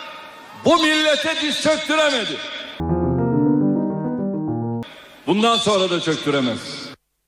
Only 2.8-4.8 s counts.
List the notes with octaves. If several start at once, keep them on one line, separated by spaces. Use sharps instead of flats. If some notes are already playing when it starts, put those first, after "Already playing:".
Already playing: E2
F3
C3
A#3
D3
B3
G3
D#4
D#3
B3
G3
D#3
A#2
A#3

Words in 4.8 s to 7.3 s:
Bundan sonra da çöktüremez.